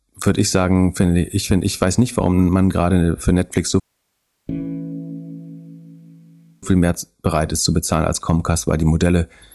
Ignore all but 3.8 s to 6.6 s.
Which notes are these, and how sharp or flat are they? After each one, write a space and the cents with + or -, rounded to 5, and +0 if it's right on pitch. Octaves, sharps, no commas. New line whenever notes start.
E3 +0 A3 +0 C#4 +0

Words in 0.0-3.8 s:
würde ich sagen, finde ich, finde ich weiß nicht, warum man gerade für Netflix so